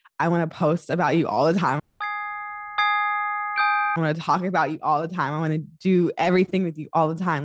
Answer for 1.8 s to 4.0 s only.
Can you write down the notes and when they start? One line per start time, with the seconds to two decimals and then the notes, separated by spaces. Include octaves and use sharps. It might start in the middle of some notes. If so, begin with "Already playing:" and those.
2.00 G#5 D#6 G#6 C7
2.78 G#5 D#6 G#6 C7
3.56 G#5 D#6 G6 D7